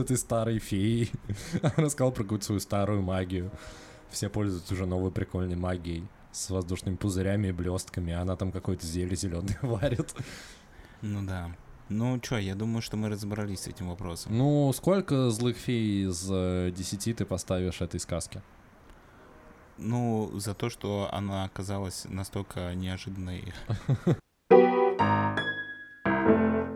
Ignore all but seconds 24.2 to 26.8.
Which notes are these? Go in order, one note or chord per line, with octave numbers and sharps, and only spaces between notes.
F#3 B3 F#4 G4
G#1 A#5
G#6
C2
F1 A3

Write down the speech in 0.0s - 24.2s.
этой старой феей. Она рассказала про какую-то свою старую магию. Все пользуются уже новой прикольной магией с воздушными пузырями и блестками, а она там какое-то зелье зеленое варит. Ну да. Ну чё, я думаю, что мы разобрались с этим вопросом. Ну, сколько злых фей из э, десяти ты поставишь этой сказке? Ну, за то, что она оказалась настолько неожиданной,